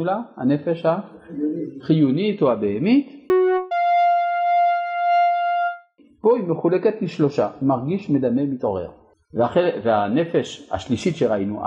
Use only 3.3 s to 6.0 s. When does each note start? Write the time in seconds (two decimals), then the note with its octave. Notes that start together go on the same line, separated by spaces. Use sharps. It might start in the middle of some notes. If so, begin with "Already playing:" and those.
Already playing: F#4
3.71 F5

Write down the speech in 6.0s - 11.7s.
פה היא מחולקת לשלושה, מרגיש, מדמה, מתעורר. והחל... והנפש השלישית שראינו